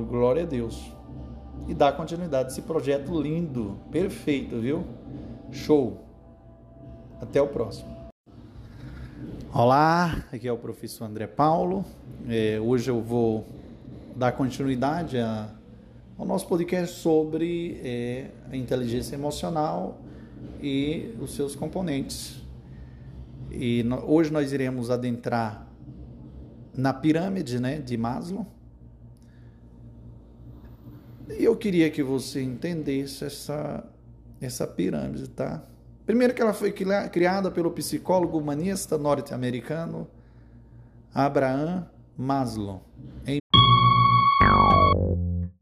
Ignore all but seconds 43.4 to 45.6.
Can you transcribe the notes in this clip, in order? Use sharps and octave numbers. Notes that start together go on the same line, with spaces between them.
A#1 B2 C#6
G1 D2
F2